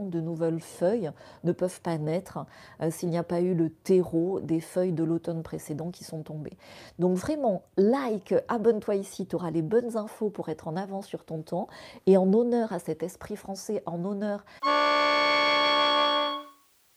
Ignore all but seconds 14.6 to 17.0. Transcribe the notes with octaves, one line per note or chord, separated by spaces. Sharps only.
D4 C#6